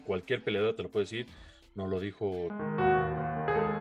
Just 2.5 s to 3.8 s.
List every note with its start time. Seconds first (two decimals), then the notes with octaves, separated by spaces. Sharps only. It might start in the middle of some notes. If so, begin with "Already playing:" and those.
Already playing: G#3
2.59 D#3
2.78 D#2 F#4
2.98 D#2
3.17 D#2
3.37 D#3
3.48 G#4
3.55 G#3 A4